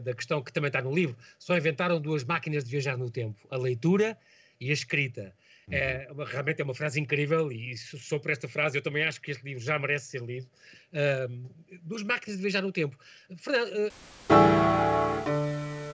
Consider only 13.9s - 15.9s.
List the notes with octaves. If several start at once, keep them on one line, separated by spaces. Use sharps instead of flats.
D2 A2 E3 G3 G#4 E6
D3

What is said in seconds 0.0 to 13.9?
da, questão que também está no livro, só inventaram duas máquinas de viajar no tempo, a leitura e a escrita. Uhum. É, realmente é uma frase incrível e sobre esta frase eu também acho que este livro já merece ser lido. Uh, duas máquinas de viajar no tempo. Fernando,